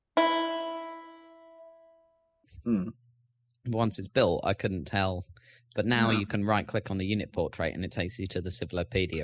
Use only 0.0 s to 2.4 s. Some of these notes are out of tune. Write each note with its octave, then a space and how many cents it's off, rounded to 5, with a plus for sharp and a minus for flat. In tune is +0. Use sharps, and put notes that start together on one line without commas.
E4 +0